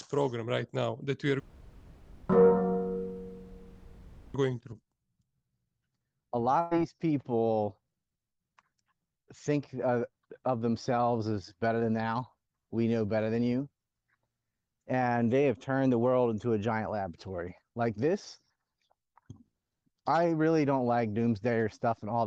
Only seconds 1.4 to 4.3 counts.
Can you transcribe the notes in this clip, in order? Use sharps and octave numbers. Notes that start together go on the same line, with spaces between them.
F#3 A#3